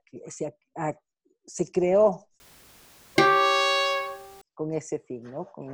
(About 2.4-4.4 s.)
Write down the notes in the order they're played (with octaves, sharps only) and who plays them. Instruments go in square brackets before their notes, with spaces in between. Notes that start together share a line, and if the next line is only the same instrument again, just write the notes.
[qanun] G4 [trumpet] C#5